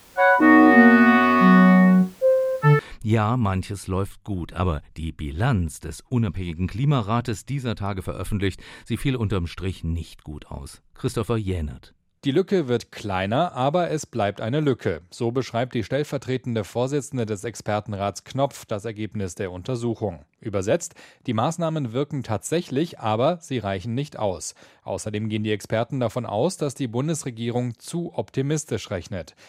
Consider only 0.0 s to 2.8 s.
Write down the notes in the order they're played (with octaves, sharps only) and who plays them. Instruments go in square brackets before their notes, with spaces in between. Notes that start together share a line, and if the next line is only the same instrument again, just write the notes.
[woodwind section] C#5 F#5 [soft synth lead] B5
[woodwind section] F#2 B3 F#4 [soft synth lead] D#4
[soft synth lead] A#3
F#3
C5
[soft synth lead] D3 [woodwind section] A4